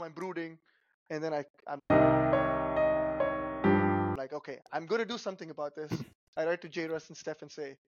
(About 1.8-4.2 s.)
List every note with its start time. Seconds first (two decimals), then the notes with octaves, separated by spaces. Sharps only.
1.90 C2 C3 D#3 D#5
2.33 C#5
2.76 D#5
3.20 C#5
3.64 G2 F3 G4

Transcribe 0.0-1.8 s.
I'm brooding, and then I I'm